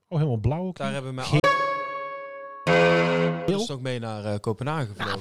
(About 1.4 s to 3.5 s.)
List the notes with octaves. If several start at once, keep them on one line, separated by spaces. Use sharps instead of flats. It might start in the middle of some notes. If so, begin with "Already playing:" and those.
C#5
E2